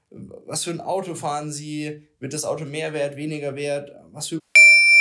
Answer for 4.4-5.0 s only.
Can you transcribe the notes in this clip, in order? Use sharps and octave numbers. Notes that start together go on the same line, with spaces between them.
D7